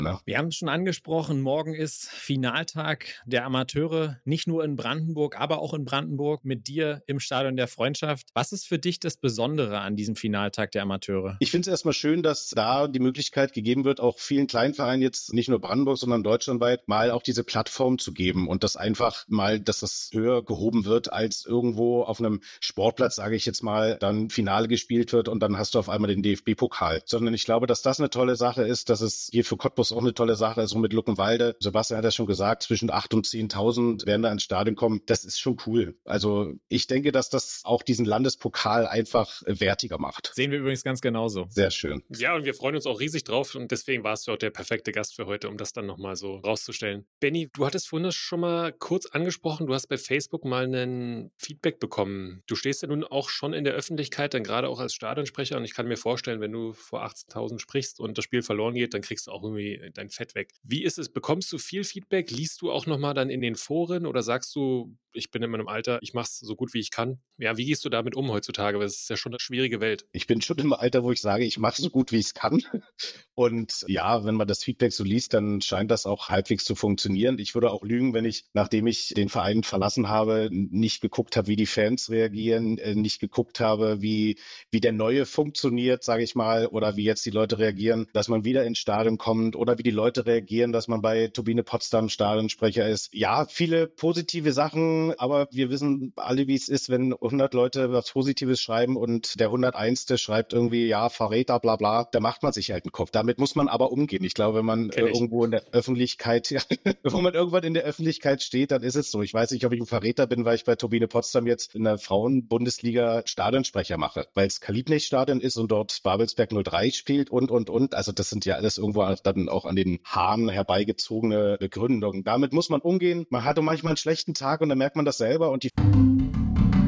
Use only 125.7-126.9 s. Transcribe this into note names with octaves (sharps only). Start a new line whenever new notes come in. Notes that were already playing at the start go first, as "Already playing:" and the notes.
G2
C4
D3
D1
A1 F#2
F1 G3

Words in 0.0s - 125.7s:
Ne? Wir haben es schon angesprochen, morgen ist Finaltag der Amateure, nicht nur in Brandenburg, aber auch in Brandenburg mit dir im Stadion der Freundschaft. Was ist für dich das Besondere an diesem Finaltag der Amateure? Ich finde es erstmal schön, dass da die Möglichkeit gegeben wird, auch vielen Kleinvereinen jetzt nicht nur Brandenburg, sondern deutschlandweit mal auch diese Plattform zu geben und das einfach mal, dass das höher gehoben wird als irgendwo auf einem Sportplatz, sage ich jetzt mal, dann Finale gespielt wird und dann hast du auf einmal den DFB-Pokal. Sondern ich glaube, dass das eine tolle Sache ist, dass es hier für Cottbus auch eine tolle Sache ist und mit Luckenwalde. Sebastian hat das schon gesagt, zwischen 8 und 10.000 werden da ins Stadion kommen. Das ist schon cool. Also ich denke, dass das auch diesen Landespokal einfach wertiger macht. Sehen wir übrigens ganz genauso. Sehr schön. Ja, und wir freuen uns auch riesig drauf und deswegen warst du auch der perfekte Gast für heute, um das dann nochmal so rauszustellen. Benny, du hattest vorhin das schon mal kurz angesprochen. Du hast bei Facebook mal einen Feedback bekommen. Du stehst ja nun auch schon in der Öffentlichkeit, dann gerade auch als Stadionsprecher und ich kann mir vorstellen, wenn du vor 18.000 sprichst und das Spiel verloren geht, dann kriegst du auch irgendwie dein Fett weg. Wie ist es? Bekommst du viel Feedback? Liest du auch nochmal dann in den Foren oder sagst du, ich bin in meinem Alter, ich mache es so gut wie ich kann. Ja, wie gehst du damit um heutzutage? Weil es ist ja schon eine schwierige Welt. Ich bin schon im Alter, wo ich sage, ich mache so gut wie ich es kann. Und ja, wenn man das Feedback so liest, dann scheint das auch halbwegs zu funktionieren. Ich würde auch lügen, wenn ich, nachdem ich den Verein verlassen habe, nicht geguckt habe, wie die Fans reagieren, äh, nicht geguckt habe, wie, wie der Neue funktioniert, sage ich mal, oder wie jetzt die Leute reagieren, dass man wieder ins Stadion kommt oder wie die Leute reagieren, dass man bei Turbine Potsdam Stadionsprecher ist. Ja, viele positive Sachen aber wir wissen alle, wie es ist, wenn 100 Leute was Positives schreiben und der 101. schreibt irgendwie, ja, Verräter, bla bla, da macht man sich halt einen Kopf. Damit muss man aber umgehen. Ich glaube, wenn man äh, irgendwo in der Öffentlichkeit, ja, wenn man irgendwann in der Öffentlichkeit steht, dann ist es so. Ich weiß nicht, ob ich ein Verräter bin, weil ich bei Turbine Potsdam jetzt in der Frauen-Bundesliga Stadionsprecher mache, weil es Kalibnech-Stadion ist und dort Babelsberg 03 spielt und, und, und. Also das sind ja alles irgendwo dann auch an den Haaren herbeigezogene Gründungen. Damit muss man umgehen. Man hatte manchmal einen schlechten Tag und dann merkt merkt man das selber und die